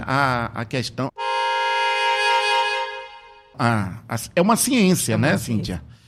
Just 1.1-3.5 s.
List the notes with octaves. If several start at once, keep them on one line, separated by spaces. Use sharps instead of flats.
G#4 A#4 C5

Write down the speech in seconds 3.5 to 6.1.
A, a- é uma ciência, né, Cíntia?